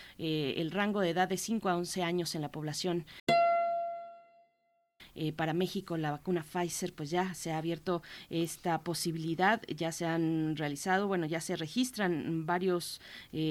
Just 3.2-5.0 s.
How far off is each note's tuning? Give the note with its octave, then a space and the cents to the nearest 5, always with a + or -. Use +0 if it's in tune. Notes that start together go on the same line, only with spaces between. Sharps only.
F5 -35